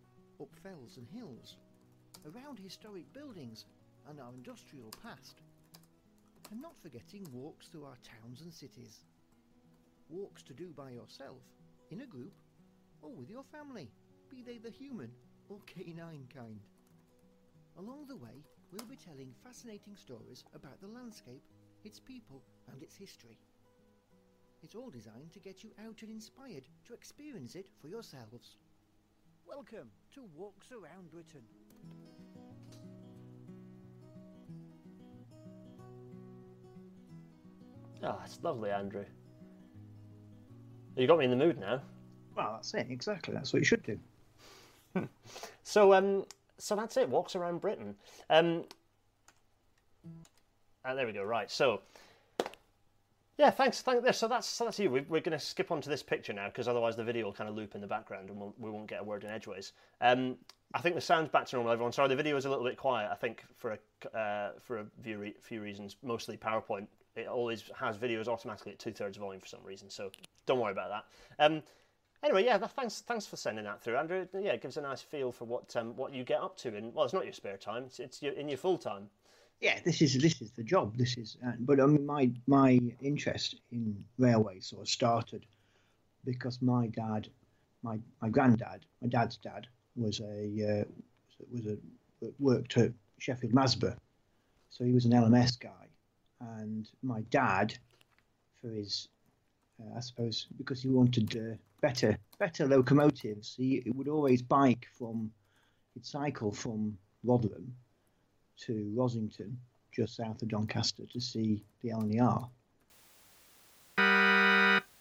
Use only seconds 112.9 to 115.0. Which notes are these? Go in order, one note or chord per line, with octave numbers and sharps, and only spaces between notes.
G3 A#4 F#5 B5 D#6